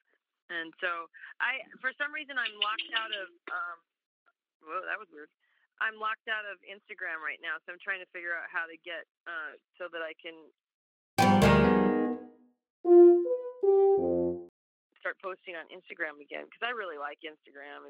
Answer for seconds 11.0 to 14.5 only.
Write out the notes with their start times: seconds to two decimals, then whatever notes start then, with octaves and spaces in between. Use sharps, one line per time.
11.18 G#2 F3 G3 B3 G4
11.42 D2 D#3 G#3 A#3
11.64 B3
12.85 F4
13.25 B4
13.63 G4
13.99 F2